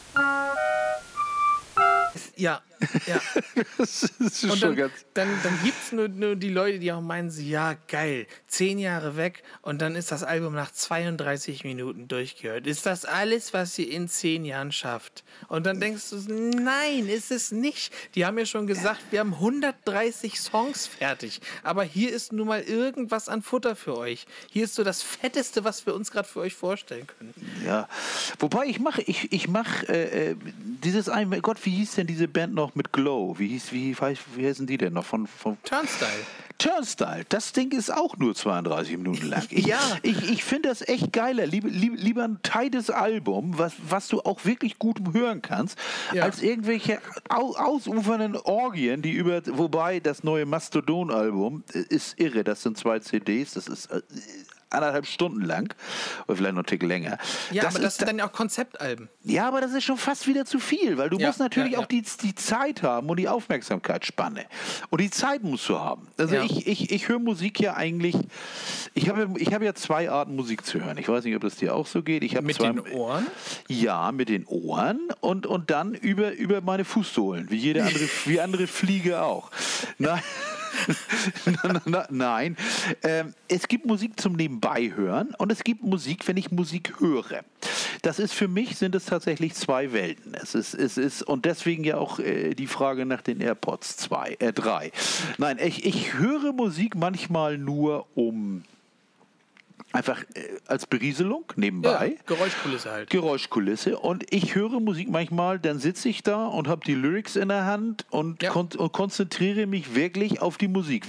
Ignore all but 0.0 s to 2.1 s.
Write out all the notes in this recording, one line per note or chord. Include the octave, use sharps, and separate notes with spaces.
C#4 F6
D#5 F#5
D6
G4 F5 E6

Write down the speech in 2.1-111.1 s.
Es, ja, ja. das ist und schon dann, ganz. Dann, dann gibt es nur, nur die Leute, die auch meinen, sie, ja, geil, zehn Jahre weg und dann ist das Album nach 32 Minuten durchgehört. Ist das alles, was ihr in zehn Jahren schafft? Und dann denkst du, nein, ist es nicht. Die haben ja schon gesagt, wir haben 130 Songs fertig. Aber hier ist nun mal irgendwas an Futter für euch. Hier ist so das Fetteste, was wir uns gerade für euch vorstellen können. Ja, wobei ich mache, ich, ich mache äh, äh dieses ein, Gott, wie hieß denn diese Band noch mit Glow? Wie hieß, wie, wie heißen die denn noch? Von, von Turnstyle. Turnstyle, das Ding ist auch nur 32 Minuten lang. Ich, ja. Ich, ich finde das echt geiler. Lieber, lieber ein teiles Album, was, was du auch wirklich gut hören kannst, ja. als irgendwelche ausufernden Orgien, die über, wobei das neue Mastodon-Album ist irre. Das sind zwei CDs, das ist äh, anderthalb Stunden lang oder vielleicht noch ein Tick länger. Ja, das aber das sind dann ja auch Konzeptalben. Ja, aber das ist schon fast wieder zu viel, weil du ja, musst natürlich ja, ja. auch die, die Zeit haben und die Aufmerksamkeitsspanne. Und die Zeit musst du haben. Also ich, ich, ich höre Musik ja eigentlich, ich habe ich hab ja zwei Arten Musik zu hören. Ich weiß nicht, ob das dir auch so geht. Ich mit zwei, den Ohren? Ja, mit den Ohren und, und dann über, über meine Fußsohlen, wie jede andere, wie andere Fliege auch. Nein. Nein, ähm, es gibt Musik zum Nebenbeihören und es gibt Musik, wenn ich Musik höre. Das ist für mich sind es tatsächlich zwei Welten. Es ist, es ist und deswegen ja auch äh, die Frage nach den AirPods 2, äh 3. Nein, ich, ich höre Musik manchmal nur um einfach äh, als Berieselung nebenbei. Ja, Geräuschkulisse halt. Geräuschkulisse. Und ich höre Musik manchmal, dann sitze ich da und habe die Lyrics in der Hand und, ja. kon und, konzentriere mich wirklich auf die Musik.